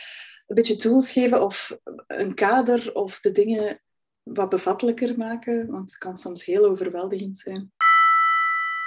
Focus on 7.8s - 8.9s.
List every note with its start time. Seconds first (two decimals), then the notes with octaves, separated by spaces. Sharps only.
7.81 E6 B6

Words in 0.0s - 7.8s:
een beetje tools geven of een kader of de dingen wat bevattelijker maken, want het kan soms heel overweldigend zijn.